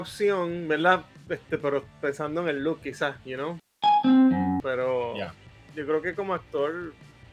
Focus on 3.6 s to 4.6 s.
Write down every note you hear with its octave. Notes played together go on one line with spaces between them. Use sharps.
G#5
C4
F#2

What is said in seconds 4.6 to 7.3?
pero yo creo que como actor,